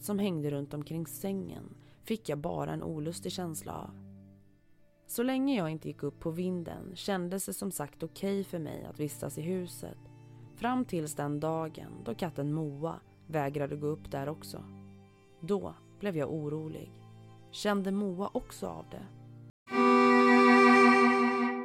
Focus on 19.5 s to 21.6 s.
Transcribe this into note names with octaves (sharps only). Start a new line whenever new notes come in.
B3 G4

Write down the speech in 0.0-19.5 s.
som hängde runt omkring sängen fick jag bara en olustig känsla av. Så länge jag inte gick upp på vinden kändes det som sagt okej okay för mig att vistas i huset fram tills den dagen då katten Moa vägrade gå upp där också. Då blev jag orolig. Kände Moa också av det?